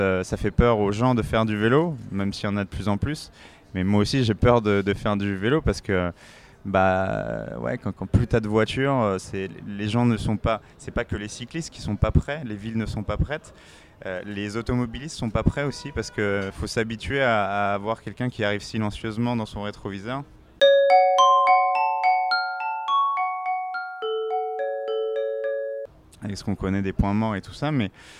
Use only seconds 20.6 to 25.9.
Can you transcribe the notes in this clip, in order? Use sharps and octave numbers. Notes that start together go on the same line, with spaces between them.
C#5
F#5
C6
F#5
A5
F#5
F6
A5
C#6
F#5
F#5
F6
A4
F#5
C#5
A4
C#5
C#5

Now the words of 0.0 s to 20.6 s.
euh, ça fait peur aux gens de faire du vélo, même s'il y en a de plus en plus. Mais moi aussi, j'ai peur de, faire du vélo parce que bah ouais, quand, quand plus t'as de voitures, euh, c'est les gens ne sont pas, c'est pas que les cyclistes qui sont pas prêts, les villes ne sont pas prêtes, les automobilistes sont pas prêts aussi parce que faut s'habituer à, à avoir quelqu'un qui arrive silencieusement dans son rétroviseur,